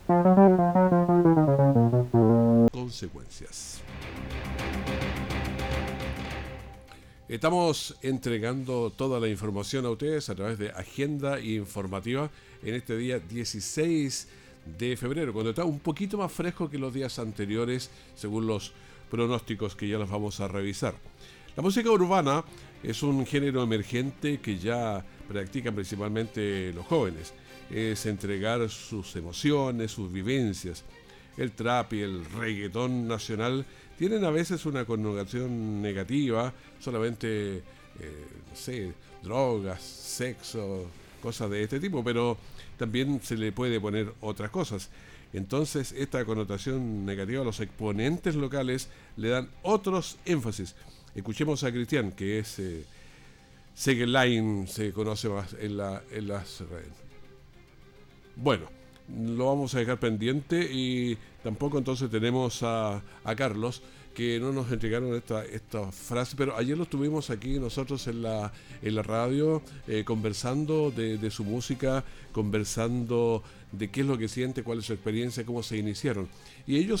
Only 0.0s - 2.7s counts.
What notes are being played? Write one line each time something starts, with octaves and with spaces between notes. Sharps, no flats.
F3
F#3
G3
F#3
F3
F#3
F3
F3
E3
D#3
C#3
C#3
A#2
B2
A#2
A2
A#2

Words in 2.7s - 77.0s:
consecuencias. Estamos entregando toda la información a ustedes a través de Agenda Informativa en este día 16 de febrero, cuando está un poquito más fresco que los días anteriores, según los pronósticos que ya los vamos a revisar. La música urbana es un género emergente que ya practican principalmente los jóvenes. Es entregar sus emociones, sus vivencias, el trap y el reggaetón nacional tienen a veces una connotación negativa, solamente, eh, no sé, drogas, sexo, cosas de este tipo, pero también se le puede poner otras cosas. Entonces, esta connotación negativa a los exponentes locales le dan otros énfasis. Escuchemos a Cristian, que es eh, Line, se conoce más en, la, en las redes. Bueno lo vamos a dejar pendiente y tampoco entonces tenemos a, Carlos que no nos entregaron esta, esta frase, pero ayer lo tuvimos aquí nosotros en la, en la radio eh, conversando de, su música, conversando de qué es lo que siente, cuál es su experiencia, cómo se iniciaron. Y ellos